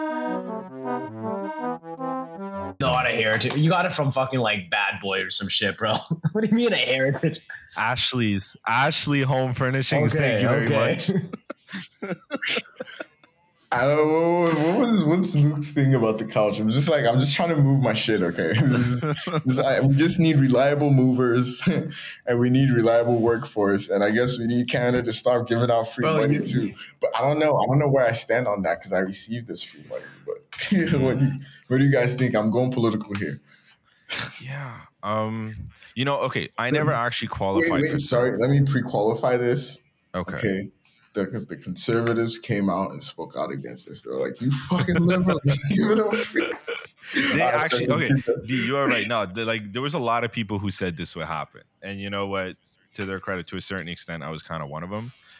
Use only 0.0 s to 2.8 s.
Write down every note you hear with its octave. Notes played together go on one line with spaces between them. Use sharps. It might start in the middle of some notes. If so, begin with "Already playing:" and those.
Already playing: D#4
B3
F#3
C3 A3
C3
B3 D#4
A2
G3 A3
D#4
E3 B3
E3
E3 C4
E3
G3
F#2